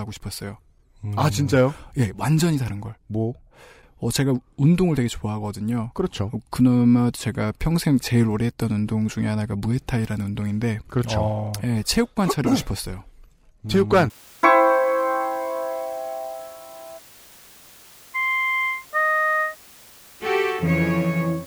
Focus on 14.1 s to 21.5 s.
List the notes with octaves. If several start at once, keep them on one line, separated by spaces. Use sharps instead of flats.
E4 C5 G5 C#6
C6
D#5
F#4 G4 A4
F2 C#3 E3 C#5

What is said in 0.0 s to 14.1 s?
하고 싶었어요. 음. 아, 진짜요? 예, 완전히 다른 걸. 뭐? 어, 제가 운동을 되게 좋아하거든요. 그렇죠. 어, 그나마 제가 평생 제일 오래 했던 운동 중에 하나가 무에타이라는 운동인데, 그렇죠. 어. 예, 체육관 차리고 싶었어요. 체육관?